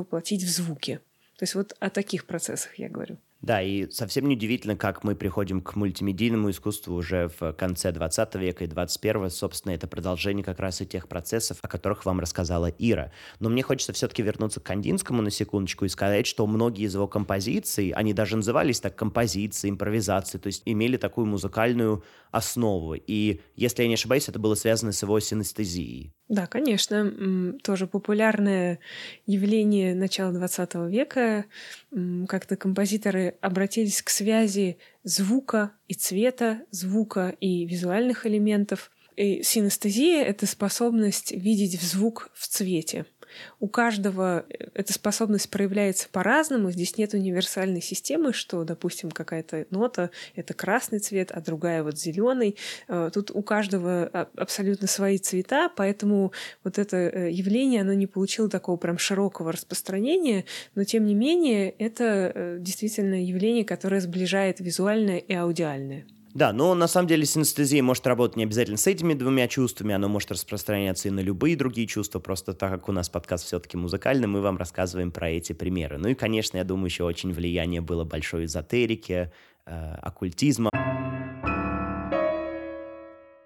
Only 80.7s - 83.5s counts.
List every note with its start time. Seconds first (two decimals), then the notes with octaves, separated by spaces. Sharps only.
80.73 F#2 C3 E5 C6 G#6 E7
81.43 D1 G2 E6 D#7
82.11 E4 C#5 D#5 E5